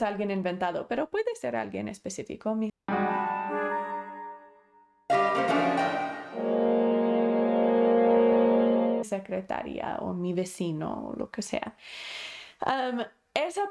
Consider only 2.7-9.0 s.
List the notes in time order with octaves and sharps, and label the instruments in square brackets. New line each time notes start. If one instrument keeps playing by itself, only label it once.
[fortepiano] G3 G#3 F#4
[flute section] A5 B5
D4 G#4 D5
A#5
[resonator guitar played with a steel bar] G3 G4 D#5 F5
A#3 C#4 C5
F3 F#3 A3 C#4 D4
A2 D#5 G5
[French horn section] F3 F#3 G#3 A#3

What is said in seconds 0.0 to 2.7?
alguien inventado, pero puede ser alguien específico, mi